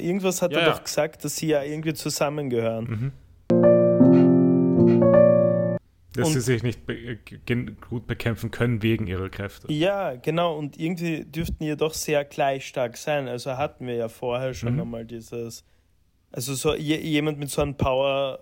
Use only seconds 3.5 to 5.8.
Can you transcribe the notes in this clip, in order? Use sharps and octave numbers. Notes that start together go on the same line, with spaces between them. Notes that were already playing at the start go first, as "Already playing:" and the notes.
Already playing: A#2 F3 C5
D5
C3 F3
A#2 F3
C#5
D5